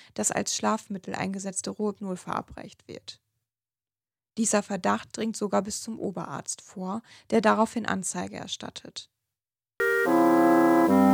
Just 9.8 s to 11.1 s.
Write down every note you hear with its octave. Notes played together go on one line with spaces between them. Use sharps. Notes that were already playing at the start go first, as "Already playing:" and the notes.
Already playing: G4 A#4
C#3 F3 C4 E4
G2 G3 C4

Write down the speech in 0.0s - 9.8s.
das als Schlafmittel eingesetzte Rotnull verabreicht wird. Dieser Verdacht dringt sogar bis zum Oberarzt vor, der daraufhin Anzeige erstattet.